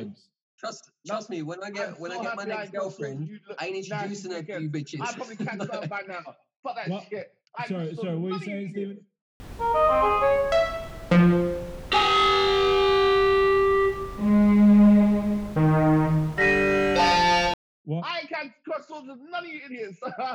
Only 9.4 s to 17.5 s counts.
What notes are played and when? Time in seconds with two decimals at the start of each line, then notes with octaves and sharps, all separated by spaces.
9.60 A#4
9.74 D#5
9.89 C4
10.02 G#4
10.21 C#5
10.52 E5
11.11 F3
11.93 G4 G#5
14.20 G#3
15.56 D#3
16.38 D3 G3 A#6 B6 D#7
16.96 C5 F5 A5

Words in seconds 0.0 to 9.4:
times. Trust, trust me. When I get I'm when so I get my happy I next girlfriend, look- I ain't introducing her to you bitches. I probably can't stand by now. Fuck that What? shit. I Sorry, ain't sorry, what are you saying. Stephen?